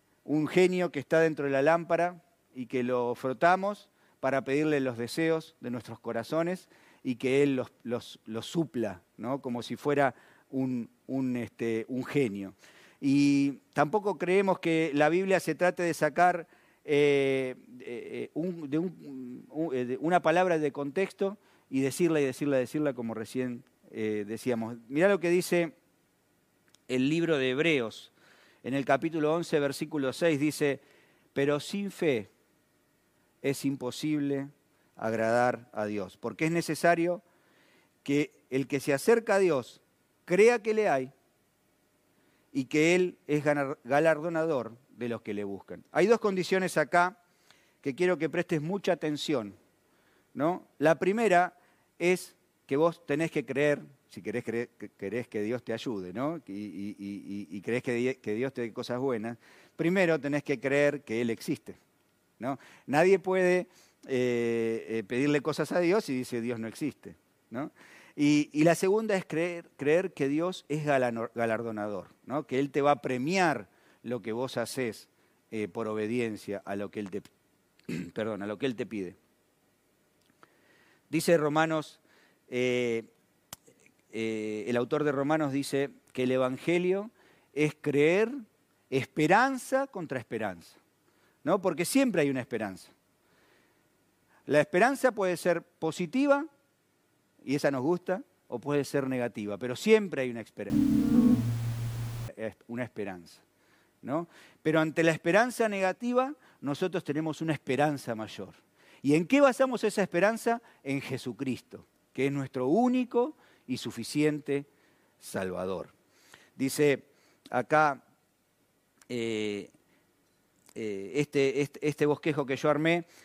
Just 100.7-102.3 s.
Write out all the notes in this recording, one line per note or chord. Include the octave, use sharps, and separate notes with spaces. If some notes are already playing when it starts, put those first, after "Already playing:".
Already playing: D2 C3 D#3 A3 C4 D4
A3
A#3
A3 B3
C2 A#2